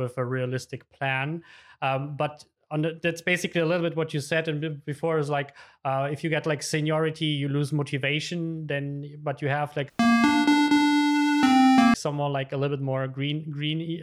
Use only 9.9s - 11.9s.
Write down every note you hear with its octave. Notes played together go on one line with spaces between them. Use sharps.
A#3
D4
D4
D4
C4
A#3